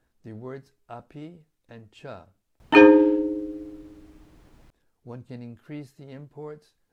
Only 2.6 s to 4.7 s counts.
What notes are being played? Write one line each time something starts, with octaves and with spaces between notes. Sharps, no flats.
D4 D#4 G#4 C5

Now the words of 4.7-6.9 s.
one can increase the imports